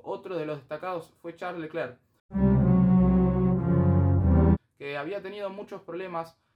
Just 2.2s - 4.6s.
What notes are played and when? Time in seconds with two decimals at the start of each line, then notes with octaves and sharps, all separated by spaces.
2.34 C#2 C3 G3
2.65 F#3
2.96 C2 C3
3.59 F#2 C#3 F3
4.21 E2 C3 G3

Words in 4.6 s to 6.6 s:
que había tenido muchos problemas